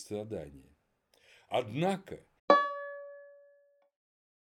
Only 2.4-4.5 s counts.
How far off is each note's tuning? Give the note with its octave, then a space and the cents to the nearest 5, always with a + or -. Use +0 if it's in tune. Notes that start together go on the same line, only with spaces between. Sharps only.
C#5 +45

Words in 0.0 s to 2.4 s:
страдание. Однако